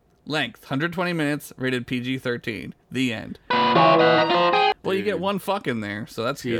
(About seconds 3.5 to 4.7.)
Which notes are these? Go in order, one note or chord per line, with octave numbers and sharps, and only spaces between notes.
A#2 B4
E3 F4 C#5
D#5 F#5
A#5
F4 C5
G#4 G5